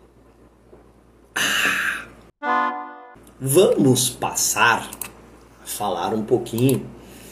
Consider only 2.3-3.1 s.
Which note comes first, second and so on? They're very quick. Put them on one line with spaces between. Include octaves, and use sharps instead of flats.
D4 B3 F4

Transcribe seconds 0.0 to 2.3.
ah,